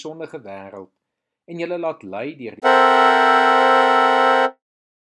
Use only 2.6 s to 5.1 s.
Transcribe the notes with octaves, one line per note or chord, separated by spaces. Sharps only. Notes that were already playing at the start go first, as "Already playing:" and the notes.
C4 A4 A#4 C5 E5 F#5